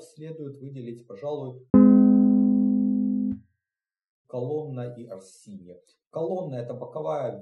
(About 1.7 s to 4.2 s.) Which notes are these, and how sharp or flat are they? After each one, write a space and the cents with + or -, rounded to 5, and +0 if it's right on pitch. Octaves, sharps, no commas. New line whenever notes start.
G#3 +0 C4 -40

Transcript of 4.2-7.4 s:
Колонна и Арсини. Колонна это боковая